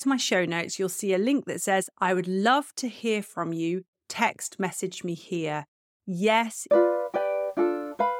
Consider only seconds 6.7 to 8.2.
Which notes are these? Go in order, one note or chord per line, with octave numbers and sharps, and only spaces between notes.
F4 B4 D5
G4 B4 D5 G5
D4 F4 A4
B4 F5 B5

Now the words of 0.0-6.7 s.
to my show notes, you'll see a link that says, I would love to hear from you. Text message me here. Yes,